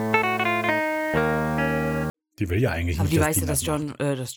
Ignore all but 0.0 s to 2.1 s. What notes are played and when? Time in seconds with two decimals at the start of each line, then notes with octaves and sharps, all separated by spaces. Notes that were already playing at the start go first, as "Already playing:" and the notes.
Already playing: A2 A3
0.14 A4
0.23 F#4
0.40 F#4
0.45 F4
0.64 F4
0.69 D#4
1.14 D#2 D#3 A#3
1.58 C#4